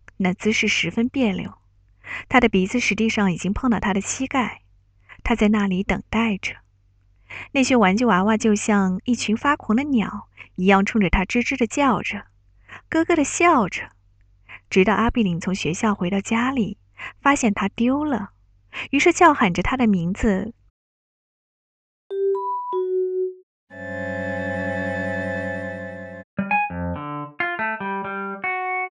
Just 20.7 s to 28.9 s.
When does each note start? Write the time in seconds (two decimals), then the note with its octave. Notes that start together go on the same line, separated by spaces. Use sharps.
22.11 G4
22.35 B5
22.73 F#4
23.73 G2 F#3 C#4 C5 E5 A6
26.39 G3
26.51 G#5
26.70 F2
26.96 D3
27.40 F4
27.59 A3
27.80 G3
28.05 G3
28.44 F#4